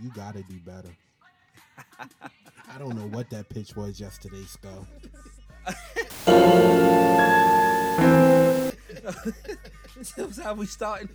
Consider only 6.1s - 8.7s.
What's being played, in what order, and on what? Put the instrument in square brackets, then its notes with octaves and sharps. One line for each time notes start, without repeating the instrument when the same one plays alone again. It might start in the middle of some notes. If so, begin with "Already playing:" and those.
[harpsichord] A1 F#2 [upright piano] F3 [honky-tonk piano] C#4 F5 F#7 [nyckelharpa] A5
[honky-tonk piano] G#6
[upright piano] E3 C4